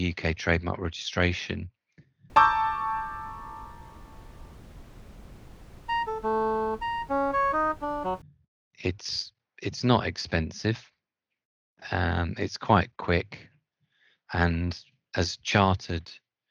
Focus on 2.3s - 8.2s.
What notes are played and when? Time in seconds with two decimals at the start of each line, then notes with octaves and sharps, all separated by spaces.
2.36 A5 A#5 C#6 D6 E6 G6
5.89 A#5
6.07 A4
6.23 A3
6.81 A#5
7.09 C#4
7.33 C#5
7.53 D#4
7.81 D4
8.04 F#3